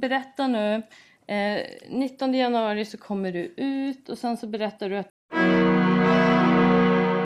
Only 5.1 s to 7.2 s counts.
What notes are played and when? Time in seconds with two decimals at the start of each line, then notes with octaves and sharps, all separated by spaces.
5.33 D#3 F#3 B3 E4
6.03 E4